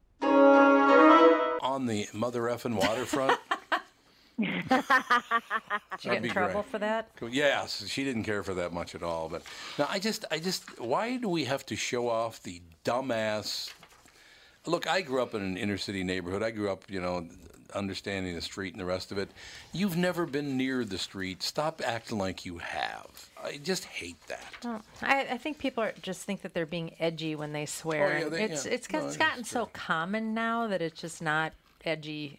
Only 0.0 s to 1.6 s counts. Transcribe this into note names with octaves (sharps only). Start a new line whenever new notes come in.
C#4 D#4 G#4 C#5
D#4 G#4 C#5
C#4 B4 D#5 A#5 C#6
D#4
E4
B4 D#5 A#5 C#6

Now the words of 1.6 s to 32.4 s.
on the mother effing waterfront?" Did you get in trouble great. for that? Yes, she didn't care for that much at all. But now I just, I just, why do we have to show off the dumbass? Look, I grew up in an inner city neighborhood. I grew up, you know, understanding the street and the rest of it. You've never been near the street. Stop acting like you have. I just hate that. Well, I, I think people are, just think that they're being edgy when they swear. Oh, yeah, they- it's yeah. it's, No, it's gotten so common now that it's just not edgy